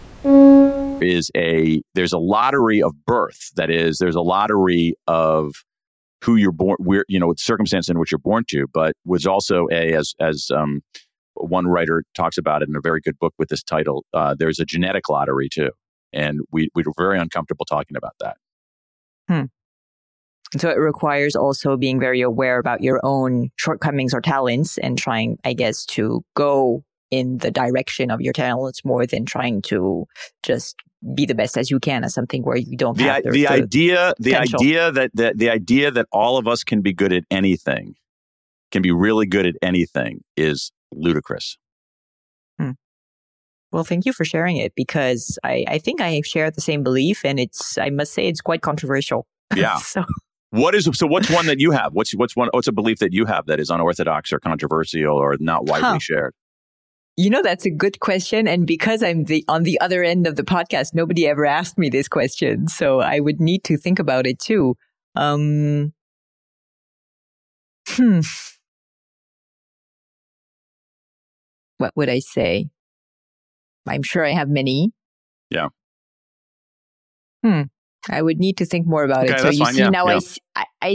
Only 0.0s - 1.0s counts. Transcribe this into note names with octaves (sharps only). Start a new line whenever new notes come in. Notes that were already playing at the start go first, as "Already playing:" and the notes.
C#4